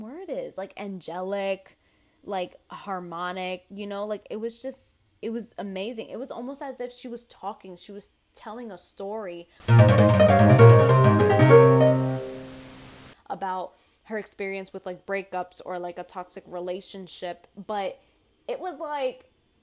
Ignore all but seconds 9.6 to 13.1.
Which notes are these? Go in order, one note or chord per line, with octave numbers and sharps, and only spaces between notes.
A#2
G#2
G2 C#5
G#2 C5 D#5
G#2
G2
D#5
G2 C#5 F5
G#2
C3
A#2 A#4 C#5
G#2
C#3
C3 C5
G#2
G2 G#4
G#2 G4
C3 D#4
A#4 C#5
D#5